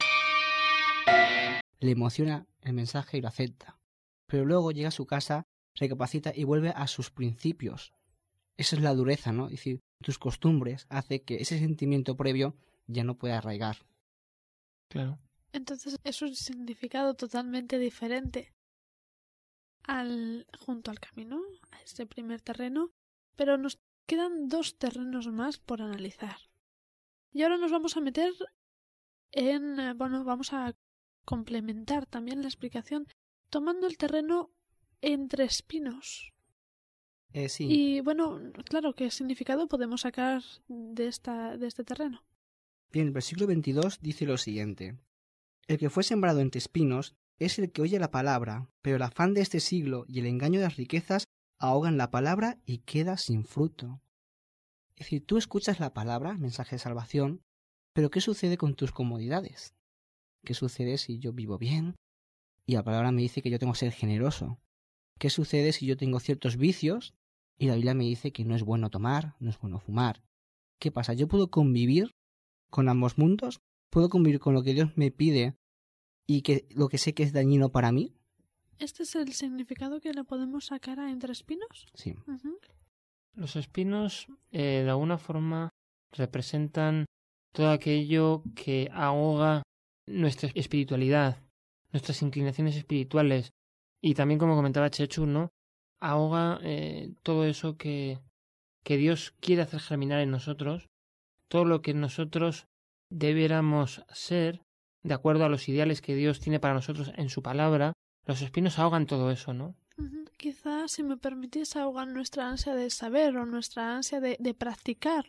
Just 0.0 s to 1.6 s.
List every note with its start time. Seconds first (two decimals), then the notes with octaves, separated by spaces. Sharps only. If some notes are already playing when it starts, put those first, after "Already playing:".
0.01 D#4 D#5 D6
1.07 B2 F5 B6